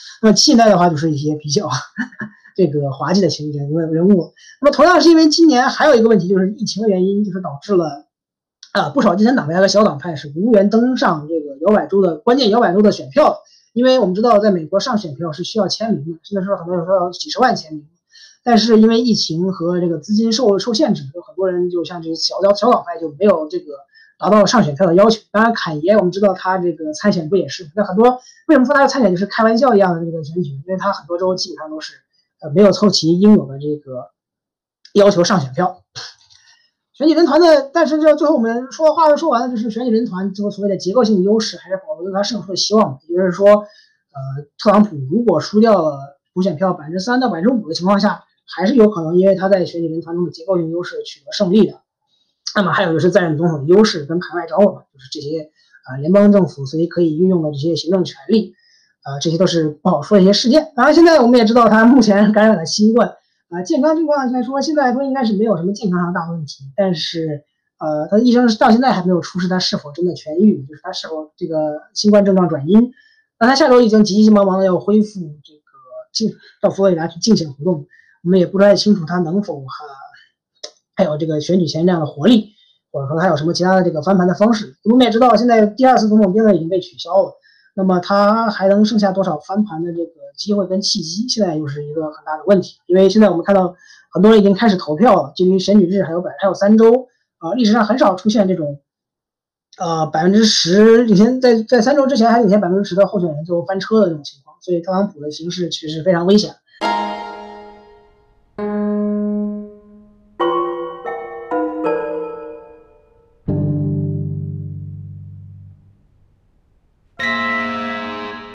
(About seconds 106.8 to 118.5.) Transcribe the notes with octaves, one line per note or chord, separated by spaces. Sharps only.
G#3 A#4 F5 A#5
G#3
F4 B4 C#5 G5 C6 C#6
A#4 E5 G5
D#4 B4 F5 B5
A4 A#4 C5 D5 A5
G2 D3 E3 G3
A#3 G#4 C5 E5 A#6 B6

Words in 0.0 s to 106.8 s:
那么现在的话，就是一些比较。这个滑稽的情节人人物，那么同样是因为今年还有一个问题，就是疫情的原因，就是导致了啊不少第三党派和小党派是无缘登上这个摇摆州的关键摇摆州的选票，因为我们知道在美国上选票是需要签名的，甚至说很多人说要几十万签名，但是因为疫情和这个资金受受限制，有很多人就像这小小小党派就没有这个达到上选票的要求。当然，侃爷我们知道他这个参选不也是？那很多为什么说他要参选就是开玩笑一样的这个选举？因为他很多州基本上都是。呃，没有凑齐应有的这个要求上选票，选举人团的，但是就最后我们说话都说完了，就是选举人团这个所谓的结构性优势还是保留了他胜出的希望。也就是说，呃，特朗普如果输掉了补选票百分之三到百分之五的情况下，还是有可能因为他在选举人团中的结构性优势取得胜利的。那么还有就是在任总统的优势跟排外招嘛，就是这些啊联邦政府所以可以运用的这些行政权力。啊，这些都是不好说的一些事件。当然，现在我们也知道他目前感染了新冠，啊，健康情况来说，现在说应该是没有什么健康上大问题。但是，呃，他的医生到现在还没有出示他是否真的痊愈，就是他是否这个新冠症状转阴。那他下周已经急急忙忙的要恢复这个进到佛罗里达去竞选活动，我们也不太清楚他能否哈还有这个选举前这样的活力，或者说他有什么其他的这个翻盘的方式。我们也知道，现在第二次总统辩论已经被取消了。那么他还能剩下多少翻盘的这个机会跟契机？现在又是一个很大的问题，因为现在我们看到很多人已经开始投票了，距离选举日还有百还有三周啊，历史上很少出现这种，呃百分之十领先，在在三周之前还领先百分之十的候选人最后翻车的这种情况，所以特朗普的形势其实是非常危险，